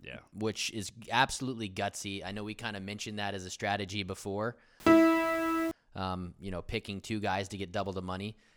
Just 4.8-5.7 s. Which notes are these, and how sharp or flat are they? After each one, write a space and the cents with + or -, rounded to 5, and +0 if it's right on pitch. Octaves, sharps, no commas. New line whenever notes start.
E4 -15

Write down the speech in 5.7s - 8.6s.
Um, you know, picking two guys to get double the money,